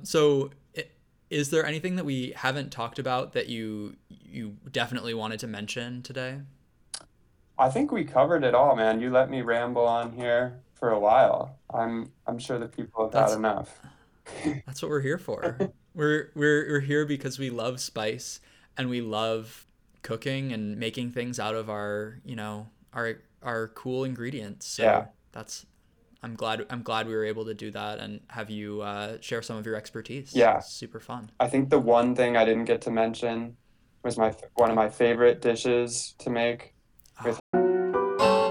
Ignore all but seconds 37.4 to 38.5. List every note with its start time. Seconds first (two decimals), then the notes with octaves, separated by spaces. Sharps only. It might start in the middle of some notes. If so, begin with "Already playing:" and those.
37.53 F#3 F4 F#4
37.93 G4 B4 D6
38.19 G3 A3 C#4 C6 E7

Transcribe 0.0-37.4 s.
so, is there anything that we haven't talked about that you you definitely wanted to mention today? I think we covered it all, man. You let me ramble on here for a while. I'm I'm sure the people have That's- had enough. That's what we're here for. we're we're we're here because we love spice and we love cooking and making things out of our you know our our cool ingredients. So Yeah. that's I'm glad I'm glad we were able to do that and have you uh, share some of your expertise. Yeah. It's super fun. I think the one thing I didn't get to mention was my one of my favorite dishes to make with